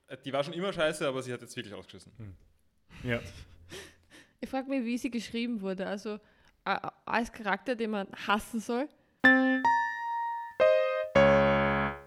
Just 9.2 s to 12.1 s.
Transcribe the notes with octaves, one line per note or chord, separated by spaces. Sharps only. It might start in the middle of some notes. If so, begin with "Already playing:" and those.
C4 A6
A#5
C5 D#5
C#2 C#5